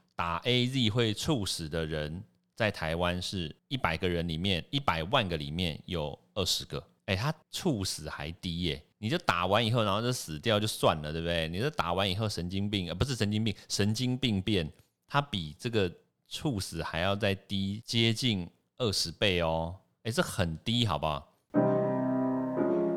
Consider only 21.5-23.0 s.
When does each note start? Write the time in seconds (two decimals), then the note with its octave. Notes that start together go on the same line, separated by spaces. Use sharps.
21.54 C3 E3 G3 C4 D#4
22.57 F3 G#3 C#4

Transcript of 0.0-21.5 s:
打 A Z 会猝死的人。在台湾是一百个人里面，一百万个里面有二十个，哎，他猝死还低耶！你就打完以后，然后就死掉就算了，对不对？你这打完以后神经病，呃，不是神经病，神经病变，它比这个猝死还要再低接近二十倍哦，哎，这很低，好不好？